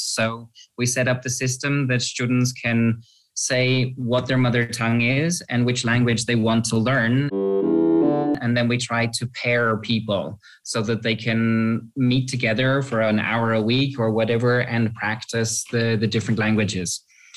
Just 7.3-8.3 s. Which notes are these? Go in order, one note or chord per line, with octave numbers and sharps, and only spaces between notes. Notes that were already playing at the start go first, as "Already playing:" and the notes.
Already playing: G2
E2
D3